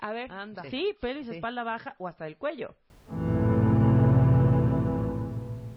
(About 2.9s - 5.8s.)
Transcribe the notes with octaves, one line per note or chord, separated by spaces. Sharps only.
A#1 F#2 A2 C3 E3 A3